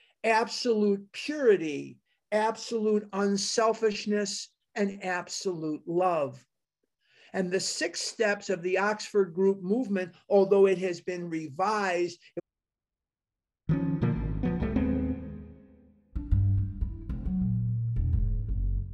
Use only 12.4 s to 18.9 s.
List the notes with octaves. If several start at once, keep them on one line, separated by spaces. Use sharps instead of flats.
D#3 F3 C#4
A#2 D3 F3 A#3
G#1
D1 F3 B3
C2 A2 G3 A3
D#2 G#3 B3 C4
D4
G2
G3
E4
F1
F#3
A#2
E1
G#2
F#1